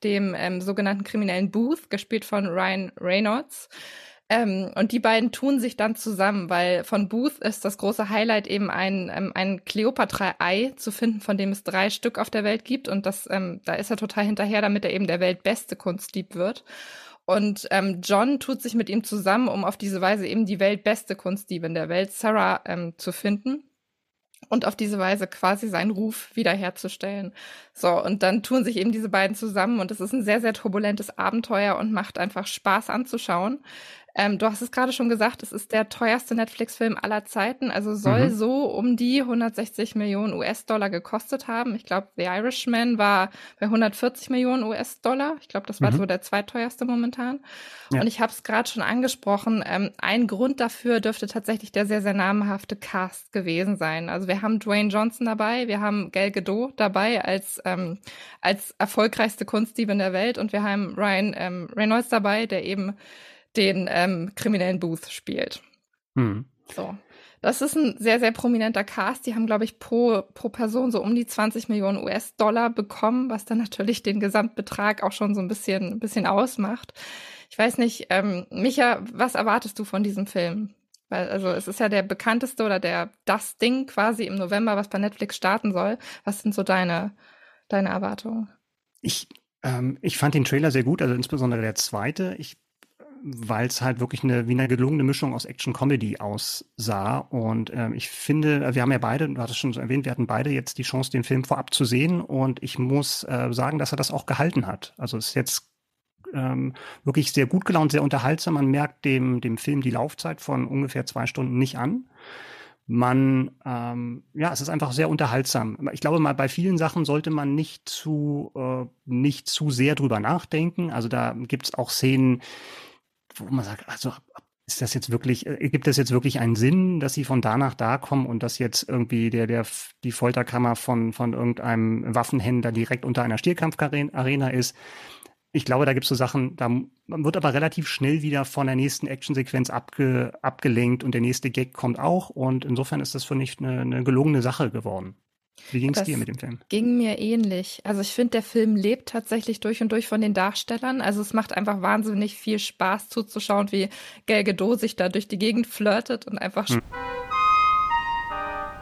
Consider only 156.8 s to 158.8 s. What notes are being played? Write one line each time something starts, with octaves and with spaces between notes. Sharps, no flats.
C4 B4
C6 D#6
A#5
G#3 D4 G5 D#6